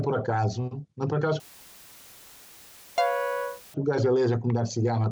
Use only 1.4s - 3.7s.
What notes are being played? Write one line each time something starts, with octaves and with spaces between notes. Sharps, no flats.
B4 C#5 F5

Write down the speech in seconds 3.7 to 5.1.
que o gajo eleja a comunidade cigana